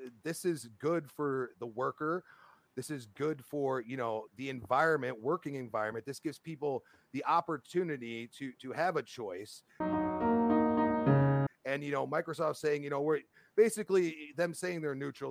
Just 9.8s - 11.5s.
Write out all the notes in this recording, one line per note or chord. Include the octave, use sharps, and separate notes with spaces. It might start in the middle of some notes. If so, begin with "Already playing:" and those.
Already playing: F#3 D#4
D#4
A#3
D#4
D#4
C#3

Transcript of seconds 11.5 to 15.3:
and you know microsoft saying you know we're basically them saying they're neutral.